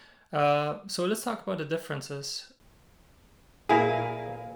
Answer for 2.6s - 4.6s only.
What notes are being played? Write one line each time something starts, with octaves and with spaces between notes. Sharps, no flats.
A#2 A#3 E4 G#4 F5 G#5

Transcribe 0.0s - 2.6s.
Uh, so let's talk about the differences.